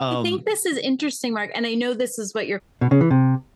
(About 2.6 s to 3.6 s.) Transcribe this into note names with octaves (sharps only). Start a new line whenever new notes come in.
B2
C#3
E3
C3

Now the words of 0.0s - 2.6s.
Um, i think um, this is interesting mark and i know this is what you're